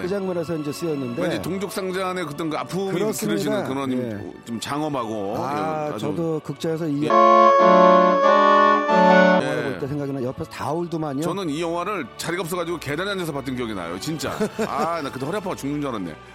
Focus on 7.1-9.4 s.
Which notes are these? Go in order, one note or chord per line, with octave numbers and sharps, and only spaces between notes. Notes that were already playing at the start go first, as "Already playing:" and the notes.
Already playing: A3 F4 C#5
F#3 A3 D4 F4
G#3 D4 F#4 D5
F#3 A3 D4 A5
F#5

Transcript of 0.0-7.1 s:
예, 그 장면에서 이제 쓰였는데 왠지 동족상장의 그떤 그 아픔이. 들으시는 그런 예. 좀 장엄하고 아, 아주 저도 극장에서 이 예.